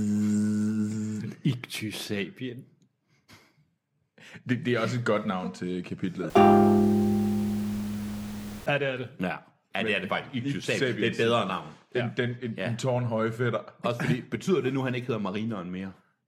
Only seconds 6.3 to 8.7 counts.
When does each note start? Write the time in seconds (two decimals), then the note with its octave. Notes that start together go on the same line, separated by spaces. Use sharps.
6.35 G#2 F4 G4 F5